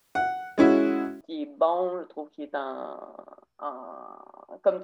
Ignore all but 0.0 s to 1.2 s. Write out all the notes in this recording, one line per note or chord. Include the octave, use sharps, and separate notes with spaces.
F#5
G#3 C#4 E4 F#4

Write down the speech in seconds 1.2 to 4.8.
qu'il est bon, je trouve qu'il est en, Comme